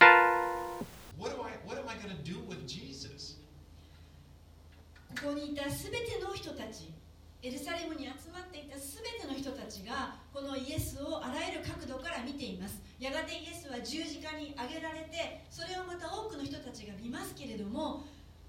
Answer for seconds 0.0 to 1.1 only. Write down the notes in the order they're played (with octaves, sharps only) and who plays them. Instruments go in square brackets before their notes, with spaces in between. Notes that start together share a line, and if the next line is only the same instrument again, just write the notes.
[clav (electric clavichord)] F4 A#4 B4 A5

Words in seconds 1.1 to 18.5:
What do I? What am I going to do with Jesus? ここにいた全ての人たちエルサレムに集まっていた全ての人たちがこのイエスをあらゆる角度から見ていますやがてイエスは十字架に上げられてそれをまた多くの人たちが見ますけれども